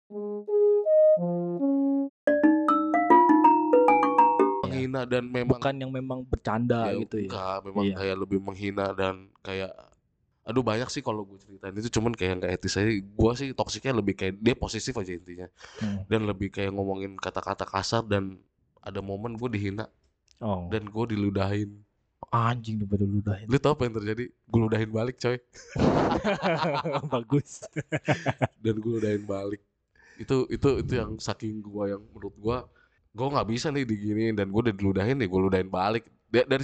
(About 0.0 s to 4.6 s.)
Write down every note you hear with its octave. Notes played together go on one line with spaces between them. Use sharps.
G#3
G#4
D#5
F3
C#4
D5
D#4
E6
F5
F4
D#4
A#5
B4
G#5
C#6
A#5
G4